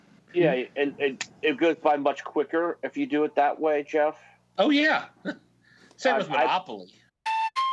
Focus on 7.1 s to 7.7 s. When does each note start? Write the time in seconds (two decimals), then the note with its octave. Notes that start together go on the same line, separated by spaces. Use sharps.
7.26 A5
7.56 C6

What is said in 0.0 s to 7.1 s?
Yeah, and, and it goes by much quicker if you do it that way, Jeff. Oh yeah, same I- with I- Monopoly.